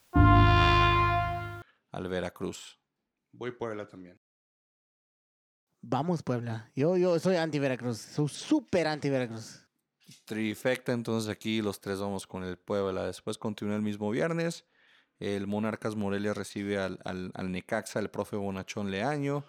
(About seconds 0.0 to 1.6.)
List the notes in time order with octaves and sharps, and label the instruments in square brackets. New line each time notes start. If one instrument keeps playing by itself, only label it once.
[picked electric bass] G#1 D#2 D4 [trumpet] F4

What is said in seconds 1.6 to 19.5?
al Veracruz. Voy Puebla también. Vamos, Puebla. Yo, yo soy anti-Veracruz. Soy súper anti-Veracruz. Trifecta, entonces aquí los tres vamos con el Puebla. Después continúa el mismo viernes. El Monarcas Morelia recibe al, al, al Necaxa, el profe Bonachón Leaño.